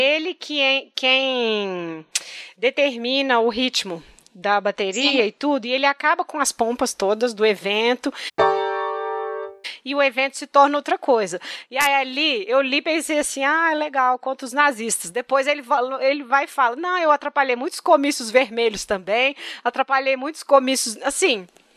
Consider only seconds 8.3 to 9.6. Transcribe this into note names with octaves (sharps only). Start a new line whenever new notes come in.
G4 A4 D5 G5 A#5 C#6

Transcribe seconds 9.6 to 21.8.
e o evento se torna outra coisa. E aí ali, eu li e pensei assim, ah, legal, contra os nazistas. Depois ele, ele vai e fala, não, eu atrapalhei muitos comícios vermelhos também, atrapalhei muitos comícios, assim,